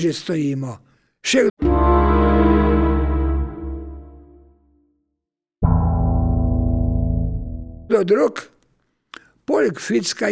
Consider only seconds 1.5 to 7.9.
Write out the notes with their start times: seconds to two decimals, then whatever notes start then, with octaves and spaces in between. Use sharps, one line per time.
1.62 C#2 D#3 G#3 D4 E4 F4
5.62 E1 A1 E2